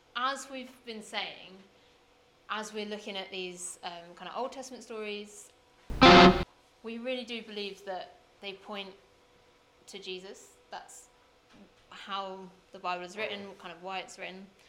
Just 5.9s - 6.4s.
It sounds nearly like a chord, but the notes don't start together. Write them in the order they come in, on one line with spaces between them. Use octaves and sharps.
C4 F4 F#3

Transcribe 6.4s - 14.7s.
we really do believe that they point to Jesus. That's how the Bible is written, kind of why it's written,